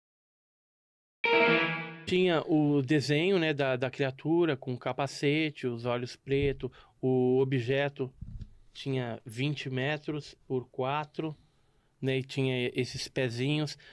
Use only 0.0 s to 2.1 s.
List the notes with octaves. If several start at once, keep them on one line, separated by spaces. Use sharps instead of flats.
A#4
E4
A#3
E3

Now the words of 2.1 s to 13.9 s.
tinha o desenho né, da, da criatura com o capacete, os olhos pretos, o objeto tinha 20 metros por 4, né, e tinha esses pezinhos.